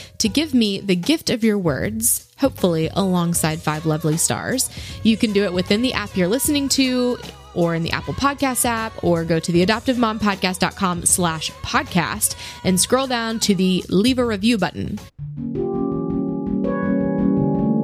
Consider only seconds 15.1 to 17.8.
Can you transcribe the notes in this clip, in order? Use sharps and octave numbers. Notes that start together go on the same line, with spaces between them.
D3
F#3 A#3 C#4
D3 F4 G4
F#3 A#3 C#4
E3
G3 A#3 C#4
E3
G3 A#3 C#4
E3 B4 C#5
G3 A#3 C#4
E3
G3 A#3 C#4
D3
F3 A3